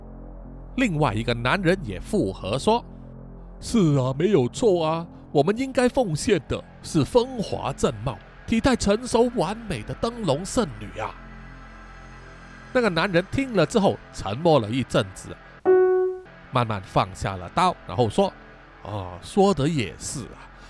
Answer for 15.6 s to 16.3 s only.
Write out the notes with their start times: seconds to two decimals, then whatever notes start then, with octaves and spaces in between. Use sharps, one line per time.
15.65 F#4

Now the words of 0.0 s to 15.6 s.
另外一个男人也附和说：“是啊，没有错啊，我们应该奉献的是风华正茂、体态成熟完美的灯笼圣女啊！”那个男人听了之后，沉默了一阵子，